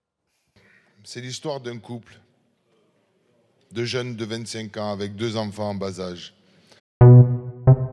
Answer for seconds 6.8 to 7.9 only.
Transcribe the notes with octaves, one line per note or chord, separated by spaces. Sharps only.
B2
C3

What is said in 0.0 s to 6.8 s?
C'est l'histoire d'un couple de jeunes de 25 ans avec deux enfants en bas âge.